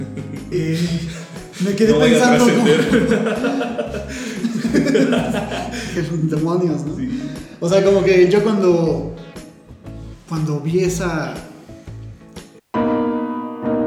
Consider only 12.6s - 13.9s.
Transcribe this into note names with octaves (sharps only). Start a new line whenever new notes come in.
B2 A#3 D#4 B5
B2 A#3 D#4